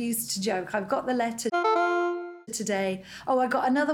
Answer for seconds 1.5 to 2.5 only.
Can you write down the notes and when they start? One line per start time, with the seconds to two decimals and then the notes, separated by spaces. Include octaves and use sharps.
1.53 F4
1.64 A4
1.76 F4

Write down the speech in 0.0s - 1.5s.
used to joke. I've got the letter